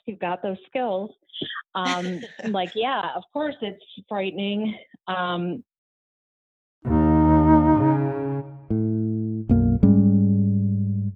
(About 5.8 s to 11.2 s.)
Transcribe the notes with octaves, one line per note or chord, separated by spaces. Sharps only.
D#2 D#4
C#3
A2
B1 F#2 A#3
G#2 G3 G#3 C#4